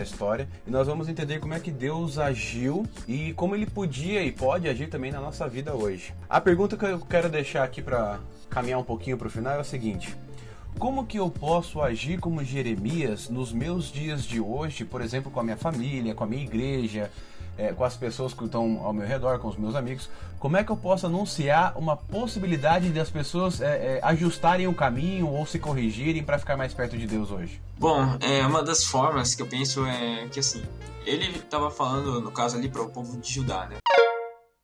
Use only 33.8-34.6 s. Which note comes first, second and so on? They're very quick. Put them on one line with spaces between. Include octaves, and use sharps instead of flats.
A#5 C#5 F5 A#4